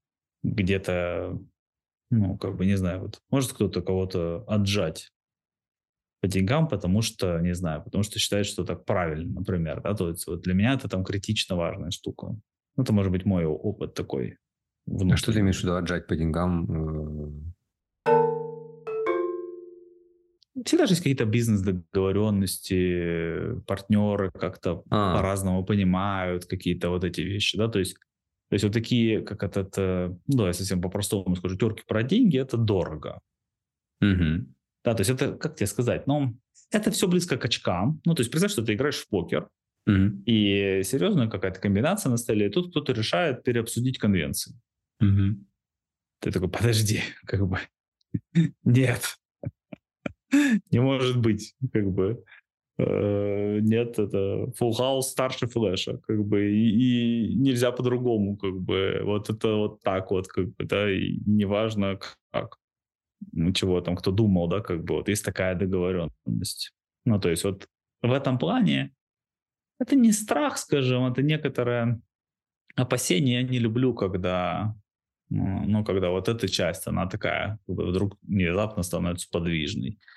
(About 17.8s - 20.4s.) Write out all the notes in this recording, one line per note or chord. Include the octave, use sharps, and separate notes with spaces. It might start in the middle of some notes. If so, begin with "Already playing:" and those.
D#3 B3 A4 A#4 D5 A5
A4
F4 F#4 C5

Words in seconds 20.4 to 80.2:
Всегда же есть какие-то бизнес-договоренности, партнеры как-то а. по-разному понимают какие-то вот эти вещи, да, то есть то есть вот такие, как этот, ну да, я совсем по-простому скажу, терки про деньги, это дорого. Угу. Да, то есть это, как тебе сказать, ну, это все близко к очкам. Ну, то есть представь, что ты играешь в покер, угу. и серьезная какая-то комбинация на столе, и тут кто-то решает переобсудить конвенции. Угу. Ты такой, подожди, как бы, нет, не может быть, как бы. Э, нет, это Full House старше Флэша, как бы, и, и нельзя по-другому, как бы, вот это вот так вот, как бы, да, и неважно как, ну, чего там, кто думал, да, как бы, вот есть такая договоренность. Ну, то есть вот в этом плане это не страх, скажем, это некоторое опасение. Я не люблю, когда, ну, ну когда вот эта часть, она такая, вдруг внезапно становится подвижной.